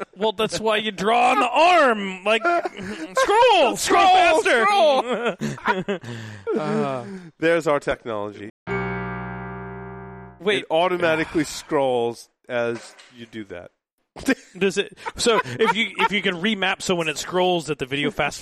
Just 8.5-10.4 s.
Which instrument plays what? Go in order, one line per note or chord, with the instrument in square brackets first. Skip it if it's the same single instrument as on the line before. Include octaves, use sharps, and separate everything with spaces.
[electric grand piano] B1 G4 C#7